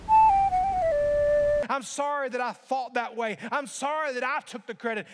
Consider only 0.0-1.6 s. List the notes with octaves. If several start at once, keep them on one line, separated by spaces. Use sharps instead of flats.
A5
G5
F#5
G5
F#5
E5
D5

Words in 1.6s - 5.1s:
I'm sorry that I thought that way. I'm sorry that I took the credit.